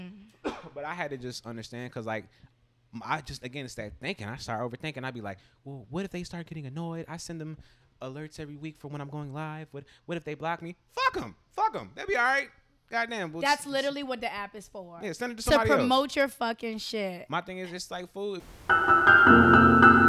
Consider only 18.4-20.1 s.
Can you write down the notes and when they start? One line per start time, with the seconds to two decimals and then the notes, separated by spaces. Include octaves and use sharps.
18.69 E6 F#6
18.88 E6 F#6
19.07 F6 G6
19.26 F2 C3 F3 A#3 E6 F#6
19.53 E6 F#6
19.82 E6 F#6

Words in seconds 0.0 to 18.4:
way, but I had to just understand. Cause like I just again it's that thinking. I start overthinking. I'd be like, "Well, what if they start getting annoyed? I send them alerts every week for when I'm going live. What what if they block me? Fuck them, fuck them. They'll be all right. Goddamn. well, That's literally what the app is for. Yeah, send it to to somebody else. promote your fucking shit. My thing is, it's like food.